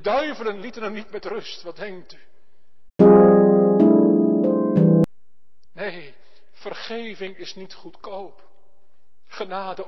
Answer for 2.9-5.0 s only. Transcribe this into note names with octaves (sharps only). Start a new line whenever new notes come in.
F3 G3 C4 F4 G#4 D#5
A3 D4 E4
C5
E3 G3